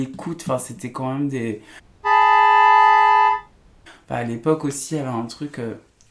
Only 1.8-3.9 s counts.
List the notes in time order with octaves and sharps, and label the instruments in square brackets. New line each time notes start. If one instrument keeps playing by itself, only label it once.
[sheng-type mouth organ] G#4 A5 B5